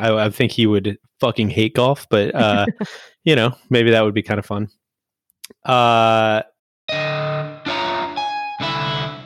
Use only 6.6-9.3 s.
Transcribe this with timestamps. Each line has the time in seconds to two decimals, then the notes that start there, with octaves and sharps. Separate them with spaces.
6.89 D3 D#5
7.66 D4 F4 C#5 E5 A#5
8.17 G#5
8.60 C2 D3 E4 E5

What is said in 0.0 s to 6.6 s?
I, I think he would fucking hate golf, but uh, you know, maybe that would be kind of fun. Uh,